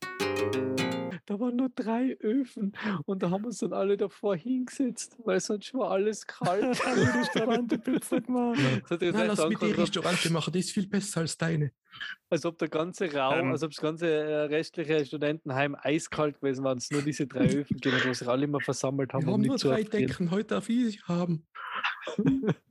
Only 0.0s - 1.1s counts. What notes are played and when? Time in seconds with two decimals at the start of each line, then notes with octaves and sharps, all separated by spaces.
0.02 F#4
0.20 G2 G#4 C5 G5 A#5 C6
0.36 G#2 D#5
0.53 C3
0.78 A#2 F3 F5 F#5 B5
0.91 F5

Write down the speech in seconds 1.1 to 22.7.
Da waren nur drei Öfen und da haben wir uns dann alle davor hingesetzt, weil sonst war alles kalt. Die Restaurante-Pizza gemacht. Das hat er Nein, gesagt, lass mich die Restaurante machen, die ist viel besser als deine. als ob der ganze Raum, Ähm. als ob das ganze äh, restliche Studentenheim eiskalt gewesen war und es nur diese drei Öfen hat, wo sich alle immer versammelt haben. Wir haben um nur drei. Decken, heute darf ich sie haben.